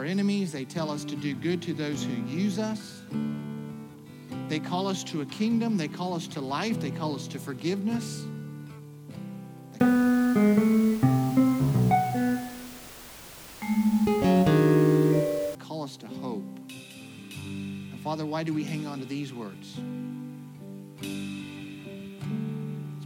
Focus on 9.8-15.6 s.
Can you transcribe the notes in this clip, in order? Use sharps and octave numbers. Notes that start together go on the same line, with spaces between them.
B3
G#3
A3
C3
C4
C#2
B1
F#5
B3
G#3 A3 G#5
G#4
F#3 C#4 F5
D#3 D4 F#4 G#4
B4 D5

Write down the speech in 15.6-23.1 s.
call us to hope. And Father, why do we hang on to these words? It's